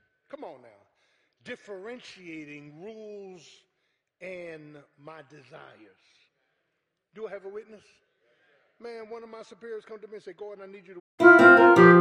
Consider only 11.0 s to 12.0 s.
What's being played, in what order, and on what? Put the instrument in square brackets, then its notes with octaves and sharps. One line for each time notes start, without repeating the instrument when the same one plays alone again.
[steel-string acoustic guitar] E4 [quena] F4
[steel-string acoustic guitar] C4 [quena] F4
[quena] F4 [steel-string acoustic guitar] A#4
[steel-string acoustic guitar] F3 [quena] G4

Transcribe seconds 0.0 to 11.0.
Come on now. Differentiating rules and my desires. Do I have a witness? Man, one of my superiors come to me and say, Gordon, I need you to